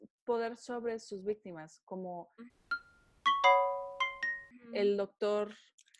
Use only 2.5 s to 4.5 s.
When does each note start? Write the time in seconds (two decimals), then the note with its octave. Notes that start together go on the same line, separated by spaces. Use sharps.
2.71 F6
3.26 C#6 B6 G7
3.44 C#5 F#5 B5 D#6 C7
4.00 C6 C7 G7
4.23 A#6